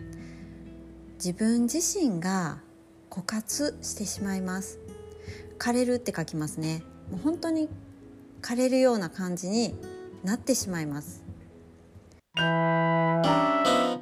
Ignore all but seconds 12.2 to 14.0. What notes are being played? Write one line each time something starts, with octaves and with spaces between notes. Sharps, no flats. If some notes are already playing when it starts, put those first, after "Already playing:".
E3 B5 G6 F7
G3 C#4 D4 E5 A#5
F3 B3 D#4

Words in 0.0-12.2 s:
自分自身が枯渇してしまいます。枯れるって書きますね。もう本当に枯れるような感じになってしまいます。